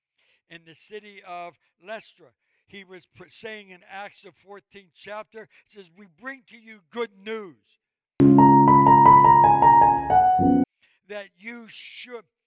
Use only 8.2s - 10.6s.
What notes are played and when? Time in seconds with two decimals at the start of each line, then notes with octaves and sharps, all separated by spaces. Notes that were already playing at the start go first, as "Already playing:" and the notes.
Already playing: C#3 G#3 C#4 F4
8.38 A#5
8.68 B5
8.86 A#5
9.06 B5
9.24 A#5
9.44 G#5
9.62 A#5
9.81 G#5
10.10 F#5
10.38 F#2 F3 B3